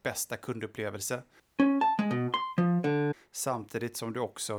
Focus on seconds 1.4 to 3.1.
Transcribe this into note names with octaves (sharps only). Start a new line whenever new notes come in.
C#4
A5
G#3
B2
C6
F3
D3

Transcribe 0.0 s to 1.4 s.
bästa kundupplevelse